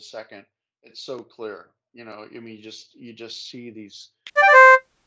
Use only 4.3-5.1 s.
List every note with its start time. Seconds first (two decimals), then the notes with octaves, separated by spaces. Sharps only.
4.37 D5
4.42 G5
4.48 D5
4.53 C5